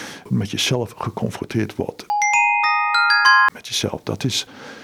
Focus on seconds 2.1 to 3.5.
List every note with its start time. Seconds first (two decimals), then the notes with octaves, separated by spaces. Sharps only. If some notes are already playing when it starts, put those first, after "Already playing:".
Already playing: G#5
2.22 C7
2.33 A#5 D#7
2.63 D#6 A#6
2.94 F6
3.10 G#6
3.25 C6 G#6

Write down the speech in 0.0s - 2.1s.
met jezelf geconfronteerd wordt.